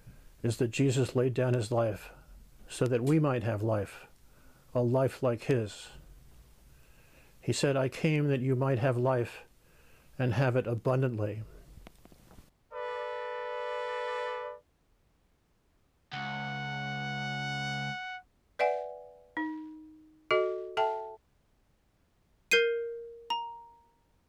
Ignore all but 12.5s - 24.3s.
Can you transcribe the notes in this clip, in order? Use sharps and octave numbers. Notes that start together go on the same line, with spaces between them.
A4 B4 D5
C#2 F#5
B4 D5 E5 F#5 G#5
D#4
F#4 A4 D#5
A4 E5 G5 A5
A#4 G6 C7 D#7
A#5